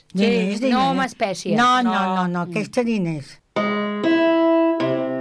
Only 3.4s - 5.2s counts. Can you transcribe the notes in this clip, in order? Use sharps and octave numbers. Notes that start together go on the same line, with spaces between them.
G#3
E4
C3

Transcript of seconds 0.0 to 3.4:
Diners, Sí, diners. No amb espècies. No, no, No. no, no, aquesta diners.